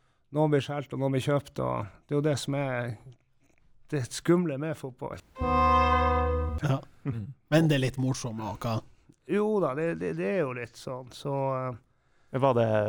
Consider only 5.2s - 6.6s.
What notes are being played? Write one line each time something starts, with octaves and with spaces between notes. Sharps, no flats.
D#2 B3 C5